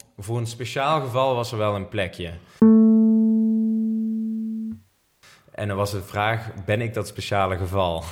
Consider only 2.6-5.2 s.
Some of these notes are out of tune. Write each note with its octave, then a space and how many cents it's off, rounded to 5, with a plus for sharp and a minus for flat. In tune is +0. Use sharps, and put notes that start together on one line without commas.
A3 +10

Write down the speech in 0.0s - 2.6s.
Voor een speciaal geval was er wel een plekje.